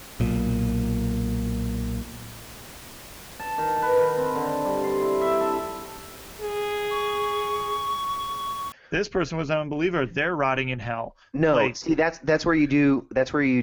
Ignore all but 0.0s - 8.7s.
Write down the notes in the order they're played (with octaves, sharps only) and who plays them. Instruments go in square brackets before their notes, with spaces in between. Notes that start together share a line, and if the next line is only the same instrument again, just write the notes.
[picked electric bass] B1 A#2
[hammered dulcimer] A5
D#3
B4
D#3
C4
D3
G3
C6
E4
E5
A4
[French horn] G#4
[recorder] C#6